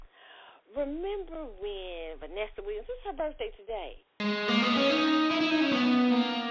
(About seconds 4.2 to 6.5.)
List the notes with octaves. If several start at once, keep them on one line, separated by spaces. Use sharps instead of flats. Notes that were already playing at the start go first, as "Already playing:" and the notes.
Already playing: G#3
A#3
B3
C#4
D#4
E4
E4
D#4
C#4
B3
A#3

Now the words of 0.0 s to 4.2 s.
Remember when Vanessa Williams, it's her birthday today,